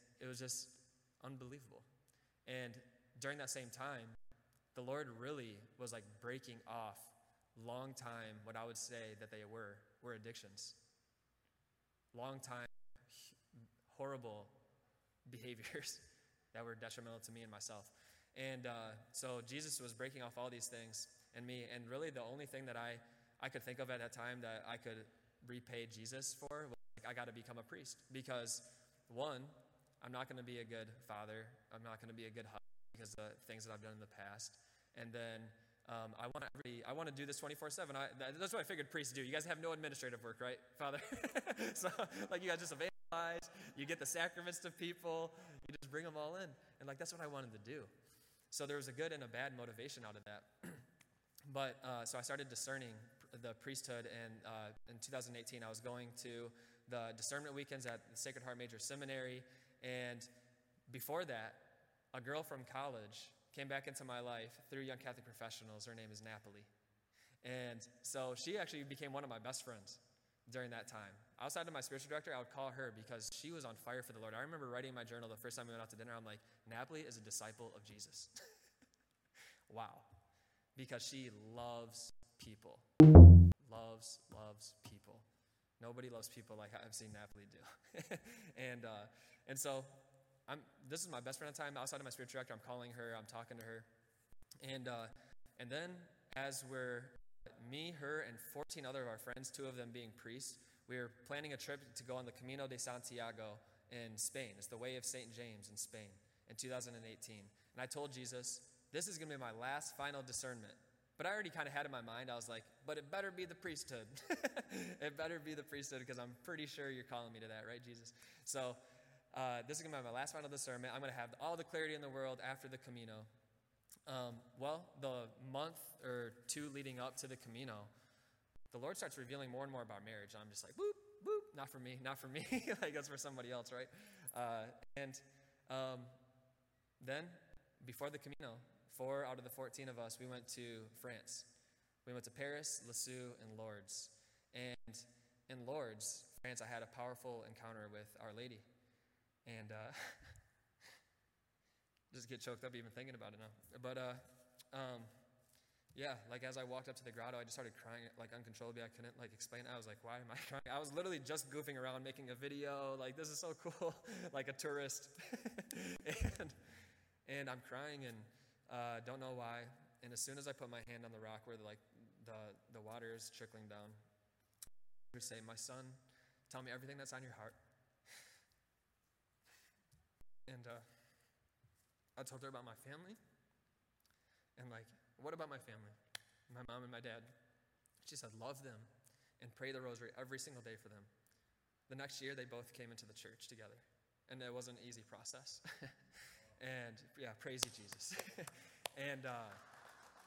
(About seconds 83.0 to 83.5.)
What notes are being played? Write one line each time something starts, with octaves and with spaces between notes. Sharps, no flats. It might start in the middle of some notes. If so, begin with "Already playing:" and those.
Already playing: D#3
F2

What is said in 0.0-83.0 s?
it was just unbelievable. And during that same time, the Lord really was like breaking off long time what I would say that they were were addictions long time, horrible behaviors that were detrimental to me and myself. And uh, so Jesus was breaking off all these things in me. And really, the only thing that I, I could think of at that time that I could repay Jesus for was like, I got to become a priest. Because, one, I'm not going to be a good father, I'm not going to be a good husband because of the things that I've done in the past. And then um, I want to I want to do this 24 7. That's what I figured priests do. You guys have no administrative work, right, Father? so, like, you guys just evangelize, you get the sacraments to people, you just bring them all in. And, like, that's what I wanted to do. So, there was a good and a bad motivation out of that. but, uh, so I started discerning the priesthood, and uh, in 2018, I was going to the discernment weekends at the Sacred Heart Major Seminary. And before that, a girl from college came back into my life through Young Catholic Professionals. Her name is Napoli. And so she actually became one of my best friends during that time. Outside of my spiritual director, I would call her because she was on fire for the Lord. I remember writing in my journal the first time we went out to dinner, I'm like, Napoli is a disciple of Jesus. wow. Because she loves people,